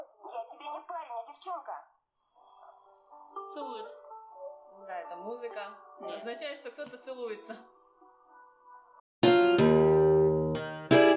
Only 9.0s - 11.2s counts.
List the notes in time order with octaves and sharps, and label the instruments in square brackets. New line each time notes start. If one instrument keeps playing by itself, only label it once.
[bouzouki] F3 F#3 [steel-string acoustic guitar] F4 F5
[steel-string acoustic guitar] D#2 [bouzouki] G3
[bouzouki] D#3
[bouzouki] G3 [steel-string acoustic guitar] E4 G#4 D5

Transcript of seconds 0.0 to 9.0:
Я тебе не парень, а девчонка. Целуется. Да, это музыка. Нет. Означает, что кто-то целуется.